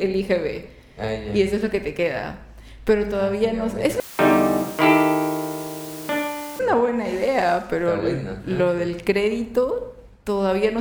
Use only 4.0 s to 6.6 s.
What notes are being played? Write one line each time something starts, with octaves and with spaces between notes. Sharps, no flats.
E2 D3 G3 D#4
D#3 E4 G4 A4
D4